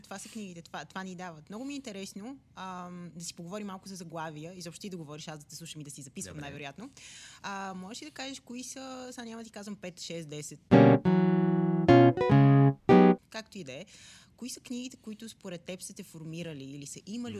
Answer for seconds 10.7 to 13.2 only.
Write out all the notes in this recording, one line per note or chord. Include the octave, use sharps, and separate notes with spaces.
B2 D3 G3 A#3 C#4
E3 F#3
B2 C#4 F4
F#4 B4
C#3 G#3
F#3 G#3 B3 D#4 G4